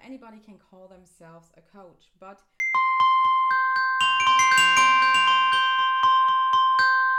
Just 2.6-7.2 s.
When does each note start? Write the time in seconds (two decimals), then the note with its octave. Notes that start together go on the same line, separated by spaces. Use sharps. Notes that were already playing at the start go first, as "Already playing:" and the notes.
Already playing: C7
2.75 C6
3.00 C6
3.25 C6
3.51 G6
3.76 G6
4.01 C6 F7
4.20 D7
4.27 C6
4.39 C7
4.51 G6
4.58 F7
4.77 C6 D7
5.02 G6
5.14 F7
5.27 C6
5.52 G6 G7
5.79 C6
6.03 C6
6.29 C6
6.53 C6
6.79 G6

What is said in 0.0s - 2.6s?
Anybody can call themselves a coach, but